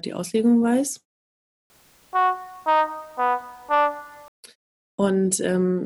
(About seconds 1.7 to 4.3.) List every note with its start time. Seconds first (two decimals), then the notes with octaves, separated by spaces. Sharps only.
2.14 F#4
2.67 D#4
3.18 B3
3.70 D4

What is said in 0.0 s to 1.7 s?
die Auslegung weiß.